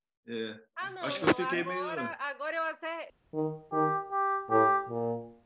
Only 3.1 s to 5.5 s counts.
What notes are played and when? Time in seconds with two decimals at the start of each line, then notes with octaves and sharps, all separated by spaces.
3.33 D#3
3.72 D#3 G4
4.11 G4
4.50 A2 G4
4.89 A#2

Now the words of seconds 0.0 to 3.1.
É. Ah, não. Acho que eu fiquei agora, meio. Agora eu até.